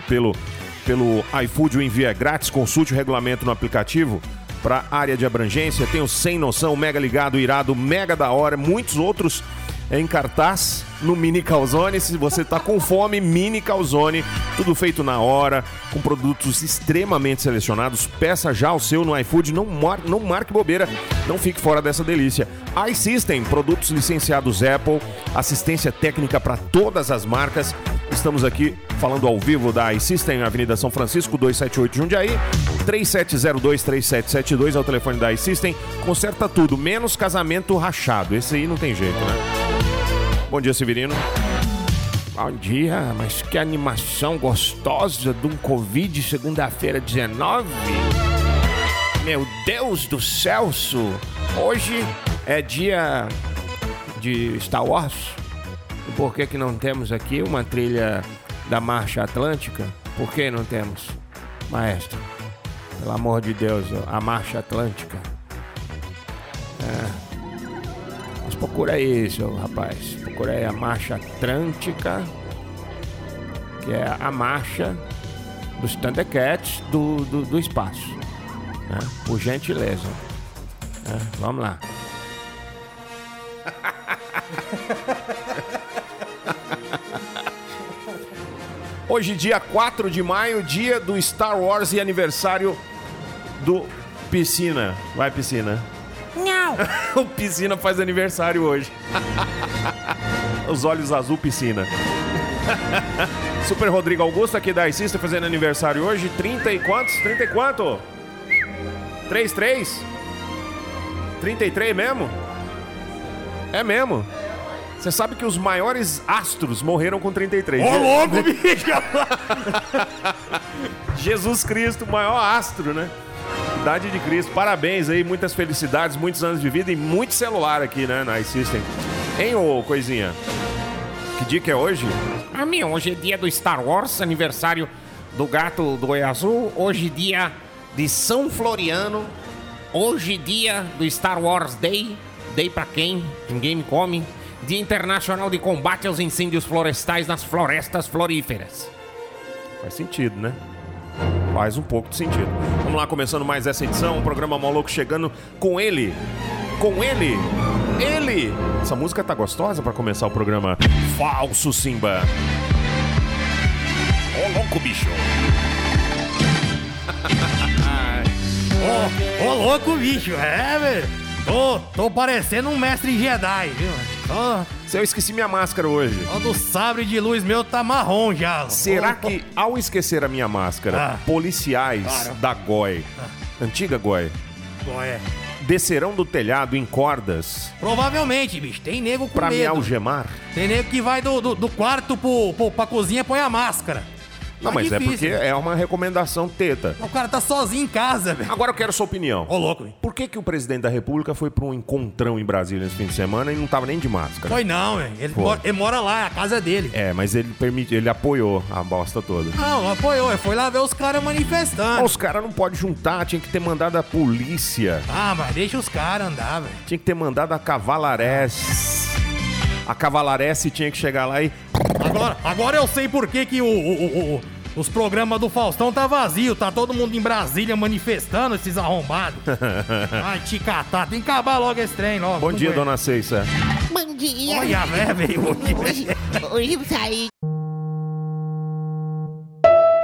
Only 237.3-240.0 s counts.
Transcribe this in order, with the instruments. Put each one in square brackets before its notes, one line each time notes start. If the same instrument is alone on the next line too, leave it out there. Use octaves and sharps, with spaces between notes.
[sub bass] D#3
[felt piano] E5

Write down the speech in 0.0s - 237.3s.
pelo, pelo iFood, o envio é grátis. Consulte o regulamento no aplicativo para área de abrangência. Tem o Sem Noção, Mega Ligado, Irado, Mega da Hora, muitos outros em cartaz no Mini Calzone. Se você tá com fome, Mini Calzone, tudo feito na hora, com produtos extremamente selecionados. Peça já o seu no iFood, não, mar não marque bobeira, não fique fora dessa delícia. iSystem, produtos licenciados Apple, assistência técnica para todas as marcas. Estamos aqui falando ao vivo da iSystem, Avenida São Francisco, 278 Jundiaí. 3702-3772 é o telefone da iSystem. Conserta tudo, menos casamento rachado. Esse aí não tem jeito, né? Bom dia, Severino. Bom dia, mas que animação gostosa de um Covid segunda-feira 19. Meu Deus do Celso! Hoje é dia de Star Wars. E por que, não temos aqui uma trilha da Marcha Atlântica? Por que não temos, maestro? Pelo amor de Deus, a Marcha Atlântica. É. Mas procura aí, seu rapaz. Procura aí a Marcha Atlântica, que é a marcha dos Thundercats do, do, do espaço. né? Por gentileza. É, vamos lá. Hoje, dia 4 de maio, dia do Star Wars e aniversário do Piscina. Vai, Piscina. Não. o Piscina faz aniversário hoje. Os olhos azul, Piscina. Super Rodrigo Augusto aqui da Icista fazendo aniversário hoje. 30 e quantos? 30 e quanto? 33? 33 mesmo? É mesmo? Você sabe que os maiores astros morreram com 33. Ô, louco, bicho! Jesus Cristo, o maior astro, né? Idade de Cristo. Parabéns aí, muitas felicidades, muitos anos de vida e muito celular aqui, né, na iSystem. Hein, ô coisinha? Que dia que é hoje? Ah, meu, hoje é dia do Star Wars, aniversário do gato do Oi Azul. Hoje dia de São Floriano. Hoje dia do Star Wars Day. Day pra quem? Ninguém me come. Dia Internacional de Combate aos Incêndios Florestais nas Florestas Floríferas. Faz sentido, né? Faz um pouco de sentido. Vamos lá, começando mais essa edição, o programa Maluco chegando com ele. Com ele. Ele. Essa música tá gostosa pra começar o programa. Falso Simba. Ô, louco, bicho. Ô, ô, louco, bicho, é, velho. Tô, tô parecendo um mestre Jedi, viu? Tô, Se eu esqueci minha máscara hoje. ó, do sabre de luz meu tá marrom já. Será Opa. que, ao esquecer a minha máscara, Ah. policiais da GOI, antiga GOI, é? descerão do telhado em cordas Provavelmente, bicho, tem nego com pra me medo. algemar? Tem nego que vai do, do, do quarto pro, pro, pra cozinha põe a máscara. Não, Tá mas é difícil, porque é uma recomendação teta. O cara tá sozinho em casa, velho. Agora eu quero sua opinião. Ô, louco, velho. Por que, que o presidente da República foi para um encontrão em Brasília esse fim de semana e não tava nem de máscara? Foi não, velho. Ele, mora- ele mora lá, é a casa dele. É, mas ele permite, ele apoiou a bosta toda. Não, apoiou. Ele foi lá ver os caras manifestando. Os caras não podem juntar, tinha que ter mandado a polícia, Ah, mas deixa os caras andar, velho. tinha que ter mandado a cavalaresse. A cavalaresse tinha que chegar lá e. Agora, agora eu sei por que, que o, o- o- o- os programas do Faustão tá vazio. Tá todo mundo em Brasília manifestando, esses arrombados. Ai, te catar. Tem que acabar logo esse trem, logo. Bom dia, aguento. dona Ceissa. Bom dia. Olha, velho, veio hoje. Hoje, eu saí